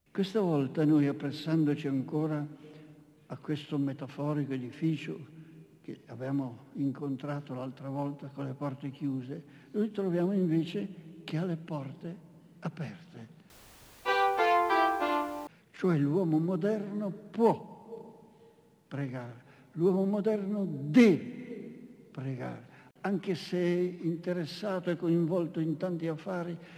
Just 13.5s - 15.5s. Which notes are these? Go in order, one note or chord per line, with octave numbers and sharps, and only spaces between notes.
G4 B4
F4 A4
E4 G4
D4 F4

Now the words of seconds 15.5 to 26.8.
cioè l'uomo moderno può pregare, l'uomo moderno deve pregare, anche se è interessato e coinvolto in tanti affari